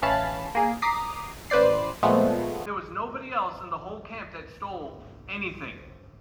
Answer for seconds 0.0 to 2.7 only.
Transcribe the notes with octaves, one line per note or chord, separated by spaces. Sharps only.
A1 E3 C#4 F5 A5 B5
A#3 G#4
A#5 D6 D#6 B6 C7
A1 B4 C5 D5 C7
A#2 F3 G#3 A3 B3